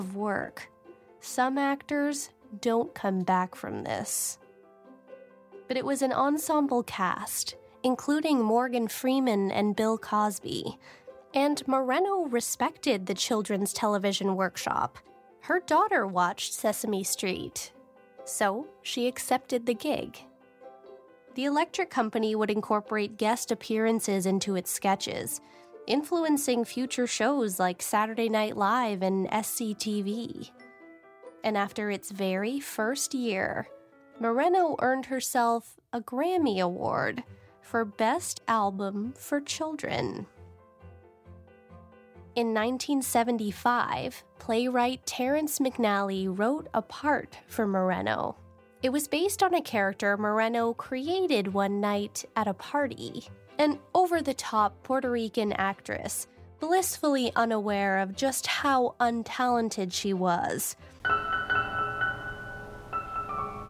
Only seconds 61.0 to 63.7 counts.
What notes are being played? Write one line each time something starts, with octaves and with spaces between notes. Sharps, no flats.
F#6
E6
F#6
F#6
E6
E6
F#6
E6
E6
D6
C#6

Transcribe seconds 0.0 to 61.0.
of work. Some actors don't come back from this. But it was an ensemble cast, including Morgan Freeman and Bill Cosby. And Moreno respected the Children's Television Workshop. Her daughter watched Sesame Street. So she accepted the gig. The Electric Company would incorporate guest appearances into its sketches, influencing future shows like Saturday Night Live and SCTV and after its very first year, Moreno earned herself a Grammy Award for Best Album for Children. In 1975, playwright Terrence McNally wrote a part for Moreno. It was based on a character Moreno created one night at a party. an over the top Puerto Rican actress, blissfully unaware of just how untalented she was,